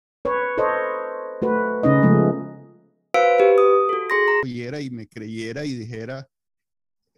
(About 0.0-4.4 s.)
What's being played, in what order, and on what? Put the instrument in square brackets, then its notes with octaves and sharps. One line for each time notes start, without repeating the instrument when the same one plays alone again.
[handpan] B4 C#5
A4 C5 C#5 D#5
A3 F#4 B4
C#3 C#4 D#4 D#5
C#3 F3 G#3 A3 B3
[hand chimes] F#4 B4 C5 F5 E6 D7
G4 B4
D#6
F#4 A4
G#4 C6 A#6
A#5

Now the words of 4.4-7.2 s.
oyera y me creyera y dijera,